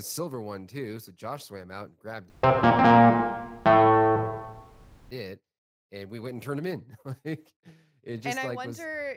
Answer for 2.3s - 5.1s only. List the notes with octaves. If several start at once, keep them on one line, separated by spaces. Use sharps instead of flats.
C3 C4
A#2 A#3
C4
A#2 A#3
A2 A3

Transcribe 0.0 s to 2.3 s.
silver one too. So Josh swam out and grabbed